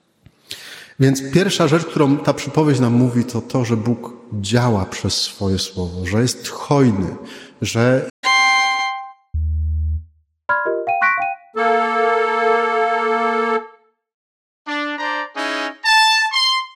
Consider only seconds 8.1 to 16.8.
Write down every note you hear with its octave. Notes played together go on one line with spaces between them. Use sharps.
G5 C6
D#2
D5 B5 C6 F6 G#6
F4 G4 A#4 D#5
F5 G5 D#7
C6 C#6 F#6 A#6 B6 D7
F5 G5 D#7
A#3 A4
D4
D4 C5 D5 A#5
C#4 D#4 E4 G#4
A5
C6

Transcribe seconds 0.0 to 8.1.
Więc pierwsza rzecz, którą ta przypowieść nam mówi, to to, że Bóg działa przez swoje słowo, że jest hojny, że